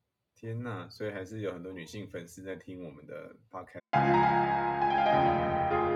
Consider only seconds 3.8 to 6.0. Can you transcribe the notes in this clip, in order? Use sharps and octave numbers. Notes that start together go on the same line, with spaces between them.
C#2 C#3 F3 F5 G#5
A#5
F5 G#5
G#5
G5
F5
D#5 G5
F1 D#2 C#3 F3
F4 G#4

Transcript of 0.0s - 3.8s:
天呐，所以还是有很多女性粉丝在听我们的 podcast。